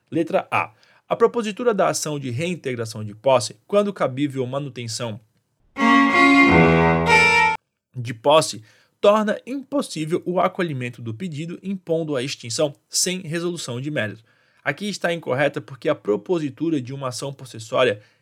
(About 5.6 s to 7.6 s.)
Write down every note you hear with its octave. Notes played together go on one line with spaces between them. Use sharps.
A#3 C#4
C#4 F4
E2
A4 A#4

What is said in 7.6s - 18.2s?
de posse, torna impossível o acolhimento do pedido, impondo a extinção sem resolução de mérito. Aqui está incorreta porque a propositura de uma ação possessória